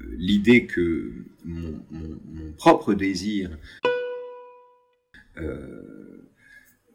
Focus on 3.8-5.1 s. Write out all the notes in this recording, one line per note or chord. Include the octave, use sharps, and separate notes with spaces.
B4